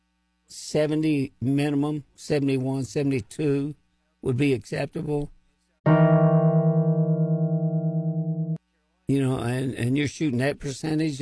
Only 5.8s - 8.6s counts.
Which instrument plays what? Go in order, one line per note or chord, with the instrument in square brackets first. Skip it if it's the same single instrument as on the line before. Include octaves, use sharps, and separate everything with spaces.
[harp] D#3 E3